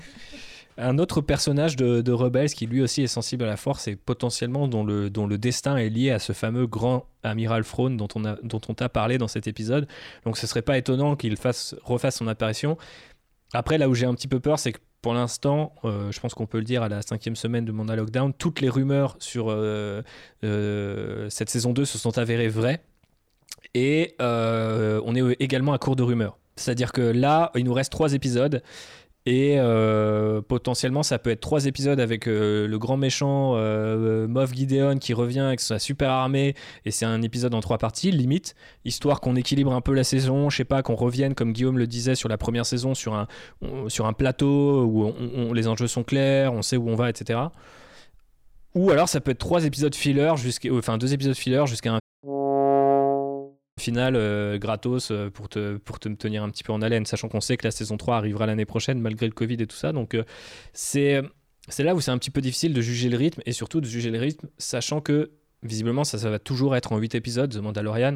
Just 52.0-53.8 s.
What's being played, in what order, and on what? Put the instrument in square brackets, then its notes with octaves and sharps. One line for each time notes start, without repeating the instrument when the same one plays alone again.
[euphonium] C#3